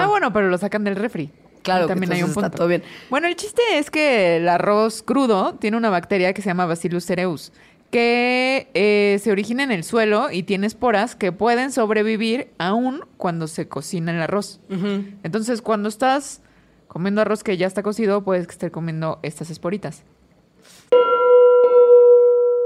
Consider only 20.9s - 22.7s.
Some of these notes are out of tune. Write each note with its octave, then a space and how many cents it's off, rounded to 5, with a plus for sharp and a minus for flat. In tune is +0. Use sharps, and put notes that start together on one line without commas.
B4 -5
B4 -30